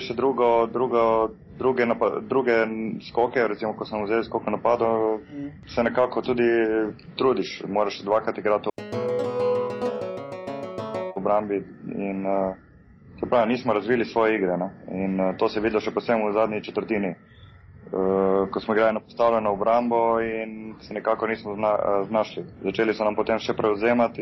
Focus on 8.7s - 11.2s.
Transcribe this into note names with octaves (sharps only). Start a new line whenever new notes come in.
G#3
B2 A3
G#3
C#4
B2 B3
G#3
B2
G#3
B3
C#3 A3
F#3
C#3
F#3
C#3 A3
F#3
C#3 A3
F#3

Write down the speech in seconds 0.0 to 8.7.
še drugo, drugo, druge, druge skoke, recimo, ko sem vzel skok napadov, mm. se nekako tudi trudiš, moraš dvakrat igrati